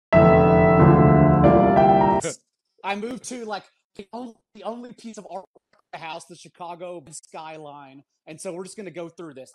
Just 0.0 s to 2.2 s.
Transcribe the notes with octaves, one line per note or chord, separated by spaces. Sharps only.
F1 E2 D3 E5
E1 D2 D3 F3
C2 A#2 G3 A#3 D5 F5
E5 G5
A#5